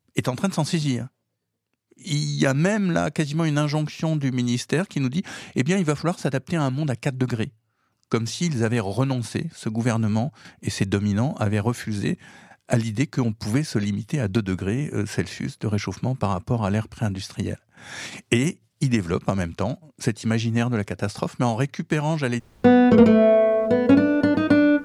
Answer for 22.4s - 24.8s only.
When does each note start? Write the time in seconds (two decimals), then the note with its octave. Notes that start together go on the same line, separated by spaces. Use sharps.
22.64 B3
22.91 A3
22.98 A#3
23.06 A3
23.71 B3
23.89 C#4
23.97 D4
24.23 D4
24.37 D#4
24.50 D4